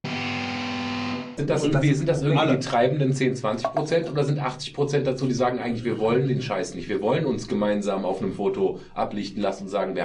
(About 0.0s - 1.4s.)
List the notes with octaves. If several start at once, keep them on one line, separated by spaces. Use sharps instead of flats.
B3 G4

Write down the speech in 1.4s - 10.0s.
Sind das irgendwie, sind das irgendwie alle. die treibenden 10, 20 Prozent oder sind 80 Prozent dazu, die sagen eigentlich, wir wollen den Scheiß nicht, wir wollen uns gemeinsam auf einem Foto ablichten lassen und sagen, wir